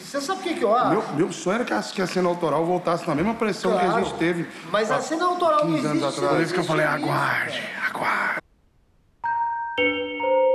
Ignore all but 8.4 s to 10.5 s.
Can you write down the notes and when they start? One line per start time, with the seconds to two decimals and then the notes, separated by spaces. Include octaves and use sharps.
9.24 A#5 G6
9.78 D4 B4 C#7 F7 G7
10.20 C5 A#5